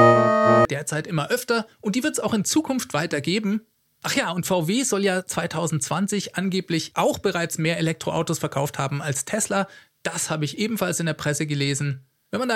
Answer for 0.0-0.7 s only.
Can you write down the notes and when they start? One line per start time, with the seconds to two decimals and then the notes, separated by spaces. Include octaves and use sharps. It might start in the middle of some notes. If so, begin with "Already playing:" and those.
Already playing: A#2 D#5
0.15 A3
0.46 A#2